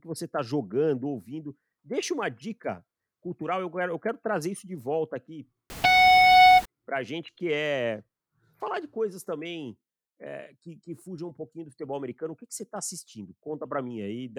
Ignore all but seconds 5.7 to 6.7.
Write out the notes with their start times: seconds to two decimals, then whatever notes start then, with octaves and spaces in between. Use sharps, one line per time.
5.84 F#5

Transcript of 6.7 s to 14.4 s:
para a gente, que é falar de coisas também é, que, que fujam um pouquinho do futebol americano. O que, que você está assistindo? Conta para mim aí,